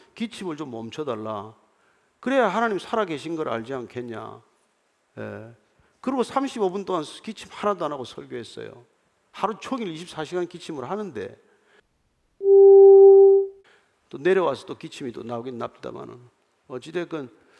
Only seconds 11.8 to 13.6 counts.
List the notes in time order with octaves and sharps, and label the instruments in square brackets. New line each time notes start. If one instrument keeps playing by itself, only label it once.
[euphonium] G4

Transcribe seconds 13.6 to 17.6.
또 내려와서 또 기침이 또 나오긴 납니다만은 어찌됐건